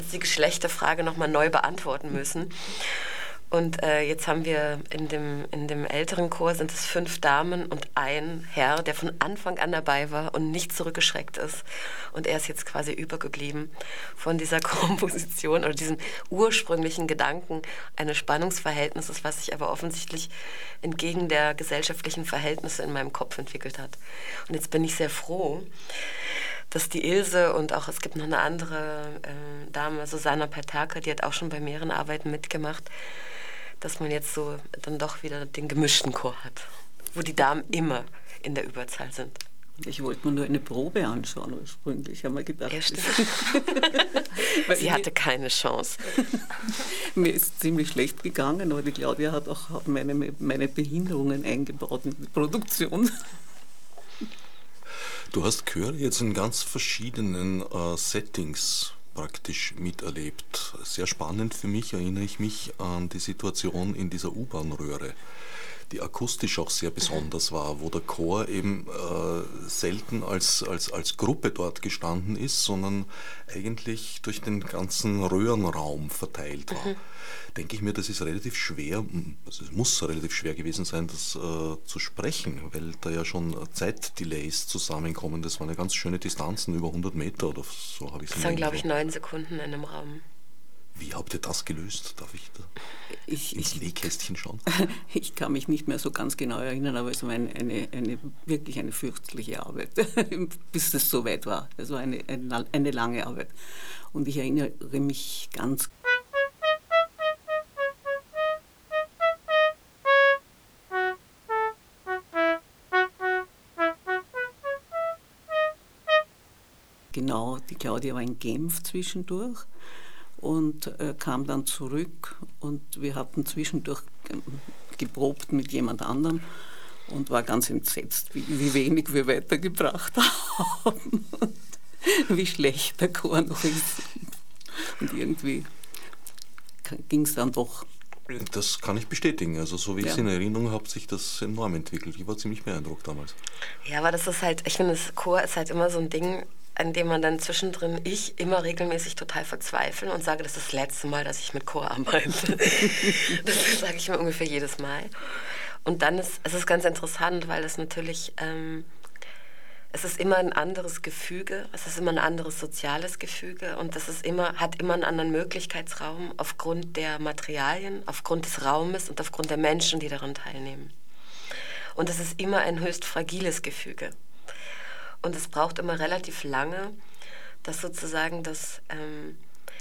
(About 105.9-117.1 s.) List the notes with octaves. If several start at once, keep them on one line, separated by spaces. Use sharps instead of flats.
B4
C#5
D#5
E5
D#5
D#5
C#5
C#5
D#5
D#5
E5
D#5
C#5
F#4
A4
F#4
E4
F#4
F#4
E4
F#4
B4
C#5
E5
D#5
D#5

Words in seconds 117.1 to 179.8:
genau, die Claudia war in Genf zwischendurch und äh, kam dann zurück und wir hatten zwischendurch geprobt mit jemand anderem und war ganz entsetzt, wie, wie wenig wir weitergebracht haben. wie schlecht der Chor noch ist. Und irgendwie ging es dann doch. Das kann ich bestätigen. Also so wie ja. ich es in Erinnerung habe, hat sich das enorm entwickelt. Ich war ziemlich beeindruckt damals. Ja, aber das ist halt, ich finde, das Chor ist halt immer so ein Ding, an dem man dann zwischendrin, ich immer regelmäßig total verzweifle und sage, das ist das letzte Mal, dass ich mit Chor arbeite. das sage ich mir ungefähr jedes Mal. Und dann ist es ist ganz interessant, weil das natürlich... Ähm, es ist immer ein anderes Gefüge, es ist immer ein anderes soziales Gefüge und das ist immer, hat immer einen anderen Möglichkeitsraum aufgrund der Materialien, aufgrund des Raumes und aufgrund der Menschen, die daran teilnehmen. Und es ist immer ein höchst fragiles Gefüge. Und es braucht immer relativ lange, dass sozusagen das, ähm,